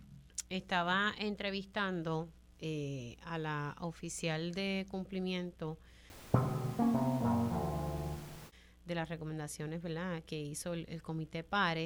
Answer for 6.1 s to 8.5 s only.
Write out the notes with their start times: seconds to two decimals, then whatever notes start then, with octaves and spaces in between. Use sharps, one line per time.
6.33 B2 D3 D#3 G#3
6.79 A#3 C#4
6.93 C3 B3
7.21 F#2 A#2 C#3 A#3
7.50 D2 E3 F3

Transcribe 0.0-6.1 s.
estaba entrevistando eh, a la oficial de cumplimiento